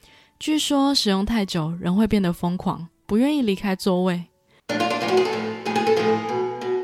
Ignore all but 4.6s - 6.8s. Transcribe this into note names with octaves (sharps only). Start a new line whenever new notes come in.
A2 F3 D4
F4
D4
A2 F3 F4
F#4
G#4
A4
A2 F3
A2 F3 G#4
G#4
A4
A2 F3 G#4
B2
B2